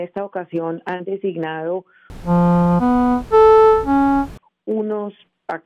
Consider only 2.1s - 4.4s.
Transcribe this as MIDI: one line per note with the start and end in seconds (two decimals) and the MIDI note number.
2.25 2.77 53
2.81 3.16 59
3.32 3.80 69
3.85 4.21 61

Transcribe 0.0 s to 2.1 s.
esta ocasión han designado